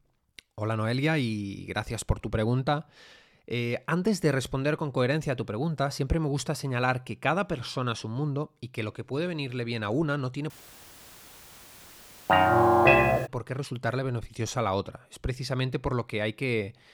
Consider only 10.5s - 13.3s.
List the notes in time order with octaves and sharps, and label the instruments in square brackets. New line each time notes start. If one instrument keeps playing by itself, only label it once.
[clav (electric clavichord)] F#2 D#3 A#5
[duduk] A#2
[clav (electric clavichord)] C2 E5 G#5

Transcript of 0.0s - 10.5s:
Hola Noelia y gracias por tu pregunta. Eh, antes de responder con coherencia a tu pregunta, siempre me gusta señalar que cada persona es un mundo y que lo que puede venirle bien a una no tiene